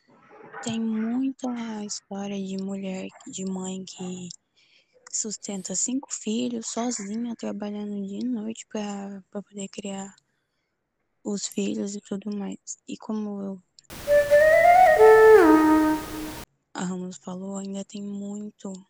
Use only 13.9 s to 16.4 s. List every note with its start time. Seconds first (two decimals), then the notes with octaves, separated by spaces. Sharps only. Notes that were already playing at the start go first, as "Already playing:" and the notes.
14.08 D5
14.30 D5
14.41 D#5
14.53 E5
14.64 F5
14.75 F#5
14.87 D#5
14.98 A4
15.44 D#4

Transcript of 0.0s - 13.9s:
Tem muita história de mulher, de mãe que sustenta cinco filhos sozinha, trabalhando dia e noite para poder criar os filhos e tudo mais. E como